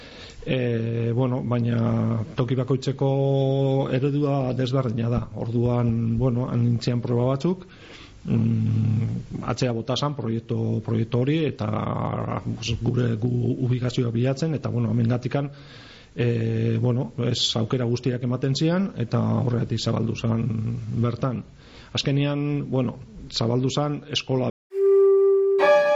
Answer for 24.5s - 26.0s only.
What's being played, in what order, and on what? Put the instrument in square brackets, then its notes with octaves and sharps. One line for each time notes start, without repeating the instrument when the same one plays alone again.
[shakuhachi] G4
[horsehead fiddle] D5 G#5